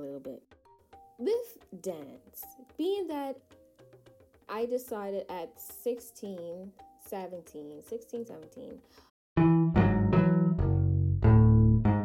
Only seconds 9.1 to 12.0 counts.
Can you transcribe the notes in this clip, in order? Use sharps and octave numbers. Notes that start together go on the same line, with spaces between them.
E3
G1 G#2 D3 F#3
E3 F#3
F#1
D1 A2
G#2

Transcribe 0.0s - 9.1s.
little bit. With dance, being that I decided at 16, 17, 16, 17,